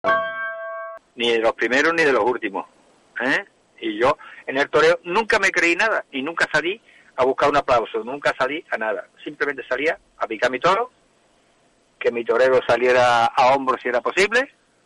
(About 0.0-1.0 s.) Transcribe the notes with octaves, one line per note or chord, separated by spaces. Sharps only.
E5 C#6 G6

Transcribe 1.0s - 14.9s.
ni de los primeros ni de los últimos. ¿eh? Y yo en el toreo nunca me creí nada y nunca salí a buscar un aplauso, nunca salí a nada. Simplemente salía a picar mi toro, que mi torero saliera a hombros si era posible